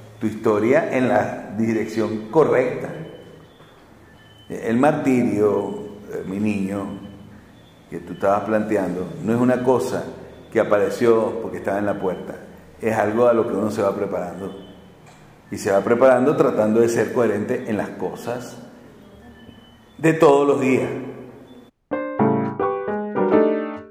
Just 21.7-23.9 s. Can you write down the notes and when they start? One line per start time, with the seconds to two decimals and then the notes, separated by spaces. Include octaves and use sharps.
21.91 D4 C5
22.19 A2 C#3 G3 A3
22.59 G4 B4 G5 C#6
22.88 G#3
23.15 F#3 G3 D4 G4 A#4 B4
23.31 A3 D4 D#4 G4 A4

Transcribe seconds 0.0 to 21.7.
tu historia en la dirección correcta. El martirio, eh, mi niño, que tú estabas planteando, no es una cosa que apareció porque estaba en la puerta, es algo a lo que uno se va preparando y se va preparando tratando de ser coherente en las cosas de todos los días.